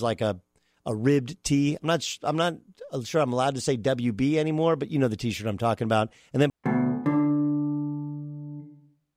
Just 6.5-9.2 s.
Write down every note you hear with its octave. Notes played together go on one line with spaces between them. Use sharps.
D2 B2
D3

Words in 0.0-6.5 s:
like a a ribbed tee. I'm not I'm not uh, sure I'm allowed to say WB anymore, but you know the t-shirt I'm talking about. And then